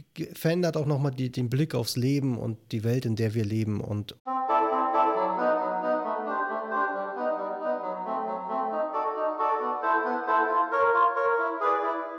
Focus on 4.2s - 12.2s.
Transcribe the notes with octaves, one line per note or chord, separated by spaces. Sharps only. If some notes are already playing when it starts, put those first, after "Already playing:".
C4
E4 A4 D5
C4
E4 A4 D5
F#3
B3 D#4
F#3
B3 D#4
A3
D4 G4 C5
A3
D4 G4 C5
G3
B3 D#4
G3
B3 D#4
F#3
A3 C4
F#3
A3 C4
D#4
F#4 A4 D5
D#4
F#4 A4 D5
B3
E4 A4 C5
B3
E4 A4 C5
F4
A#4 C#5
F4
A#4 C#5
E4
G#4 B4 D5
E4